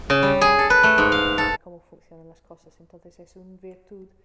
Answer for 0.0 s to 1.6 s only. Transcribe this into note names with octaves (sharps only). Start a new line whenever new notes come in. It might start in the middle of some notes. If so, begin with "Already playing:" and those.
C#3
G3
G#4
A4
B4
A3
G#2
F5
A4